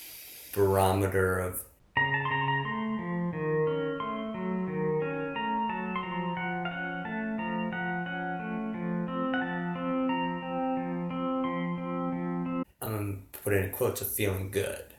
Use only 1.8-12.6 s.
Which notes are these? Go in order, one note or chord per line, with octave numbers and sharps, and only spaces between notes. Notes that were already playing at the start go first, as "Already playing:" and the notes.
C#3 A#5
A5
C6
C#3 A#5
A#5
A3 C6
F3
D#3
C#4
A3 C6
F#3
D#3
C#4
A3 A#5
F#3 A5
C6
F3 A#5
F3 F#5
F5
C#4 F#5
A3 A5
F3 A#5
F3 F#5
C#4 F#5
A3
F3
C4
F#5
F3 A5
C4
F3 A#5
C4
F3
C4
F3 C6
C4
F3
C4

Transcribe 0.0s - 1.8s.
barometer of